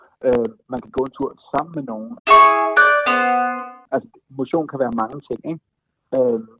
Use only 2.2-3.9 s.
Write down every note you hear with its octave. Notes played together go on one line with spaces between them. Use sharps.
E4 G#4 G#5 C#6
D5 F#6 G6
B3 C5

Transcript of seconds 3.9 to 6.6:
Altså, motion kan være mange ting, ikke? Øh,